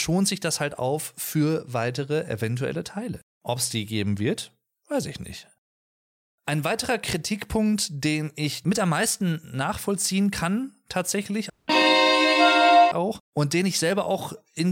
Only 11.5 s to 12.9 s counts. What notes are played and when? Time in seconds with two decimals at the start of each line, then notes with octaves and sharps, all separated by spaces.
11.69 D#4 F#4 C5
12.39 F5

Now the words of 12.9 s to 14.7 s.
auch, und den ich selber auch in